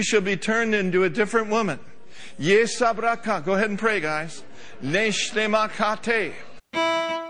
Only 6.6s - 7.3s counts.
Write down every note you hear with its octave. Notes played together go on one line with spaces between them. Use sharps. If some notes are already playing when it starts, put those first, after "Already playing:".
E4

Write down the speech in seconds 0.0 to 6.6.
shall be turned into a different woman. Yes, sabraka. Go ahead and pray, guys. Neshlemakate.